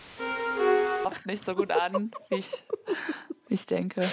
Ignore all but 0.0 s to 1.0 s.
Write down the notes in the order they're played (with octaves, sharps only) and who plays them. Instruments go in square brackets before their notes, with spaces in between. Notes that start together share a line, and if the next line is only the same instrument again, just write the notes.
[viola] C4 A#4
F#4 G#4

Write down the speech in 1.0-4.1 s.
oft nicht so gut an, wie ich, wie ich denke.